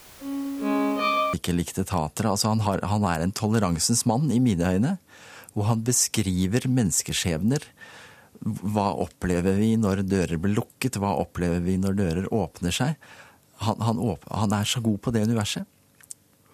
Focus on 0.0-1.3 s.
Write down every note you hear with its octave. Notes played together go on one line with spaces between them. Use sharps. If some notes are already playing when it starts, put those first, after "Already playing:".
C#4
G#3 C#4
D#5 D6